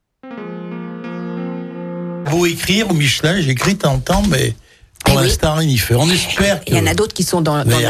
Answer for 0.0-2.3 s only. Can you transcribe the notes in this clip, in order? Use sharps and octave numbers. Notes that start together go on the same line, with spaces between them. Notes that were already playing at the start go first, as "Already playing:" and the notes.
C4
A#3
F3 G#3
A#3
F3 A#3
C4
F3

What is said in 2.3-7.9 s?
a beau écrire au Michelin, j'écris tant temps, mais pour Eh oui. l'instant, rien n'y fait. On espère Il y en a d'autres qui sont dans, dans le cas.